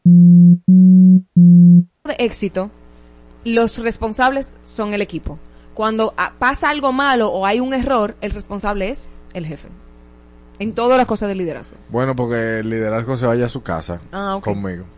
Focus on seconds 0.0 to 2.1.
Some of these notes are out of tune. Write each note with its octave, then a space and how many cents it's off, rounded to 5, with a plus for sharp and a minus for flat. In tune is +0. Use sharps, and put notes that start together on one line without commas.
F3 +0
F#3 +0
F3 +0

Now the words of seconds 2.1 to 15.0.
de éxito, los responsables son el equipo. Cuando ah, pasa algo malo o hay un error, el responsable es el jefe. En todas las cosas de liderazgo. Bueno, porque el liderazgo se vaya a su casa Ah, conmigo.